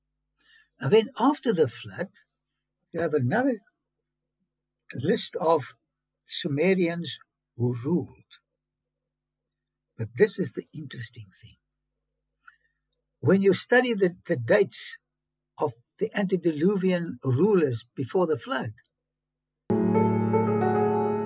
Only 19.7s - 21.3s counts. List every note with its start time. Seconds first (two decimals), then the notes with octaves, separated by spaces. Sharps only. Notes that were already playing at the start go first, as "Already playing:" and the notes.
Already playing: A2 F#3 G#4
19.94 A4
20.33 A4
20.47 G#4
20.61 F#4
20.75 G#4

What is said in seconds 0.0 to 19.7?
And then after the flood, you have another list of Sumerians who ruled. But this is the interesting thing. When you study the, the dates of the antediluvian rulers before the flood,